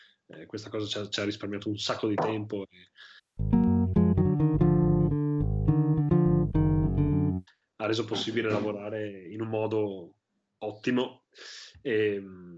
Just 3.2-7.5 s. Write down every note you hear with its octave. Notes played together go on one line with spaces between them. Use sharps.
G#1
F#3 A#3
F#2
F#2 F3 G#3
D#3 F#3
D3
D#3
G#1
D3 F3
G#1
D3
G#1
D3 D#3
D3
D3 F3
G#1
F#1 D#3
F#2
D3
F#2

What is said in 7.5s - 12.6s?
ha reso possibile lavorare in un modo ottimo. E,